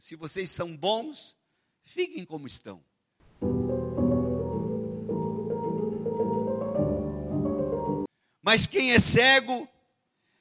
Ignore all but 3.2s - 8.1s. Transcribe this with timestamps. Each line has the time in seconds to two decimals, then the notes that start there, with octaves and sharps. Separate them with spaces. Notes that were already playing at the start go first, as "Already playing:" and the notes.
3.41 E2 B2 G3 B4
3.69 C5
3.97 E2 B2 G3 C#5
4.11 C#5
4.25 B4
4.39 A#4
4.53 A2 E3 G3 A4
4.67 B4
4.94 A4
5.09 A2 E3 G3 A#4
5.22 A4
5.36 G#4
5.50 A#4
5.64 A2 E3 G3 A4
5.78 G#4
5.92 A4
6.06 A#4
6.19 A2 E3 G3 A#4
6.33 B4
6.47 C5
6.61 C#5
6.75 D2 D3 G3 D5
7.30 D2 D3 G3 D#5
7.45 C#5
7.58 C5
7.72 A#4
7.86 D3 G3 B4